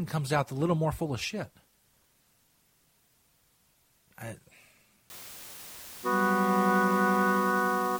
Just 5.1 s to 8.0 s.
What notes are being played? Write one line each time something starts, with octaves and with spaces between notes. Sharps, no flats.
F#3 G3 B3 F#4